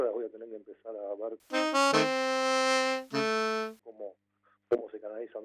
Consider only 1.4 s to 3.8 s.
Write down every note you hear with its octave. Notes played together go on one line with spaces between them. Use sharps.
C4 D#4
C#4
D#3 A3 C4
C#3 A3